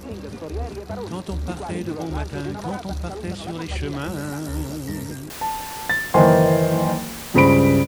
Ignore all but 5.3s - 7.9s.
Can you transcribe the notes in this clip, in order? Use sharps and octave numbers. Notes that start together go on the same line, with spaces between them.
A5
A6
F#1 D#3 E3 C5 G#5 C6
C#2 G2 C#3 C5 B5 D7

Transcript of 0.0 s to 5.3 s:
Corrieri e Baroni. Quand on partait de bon matin, quand on partait sur les chemins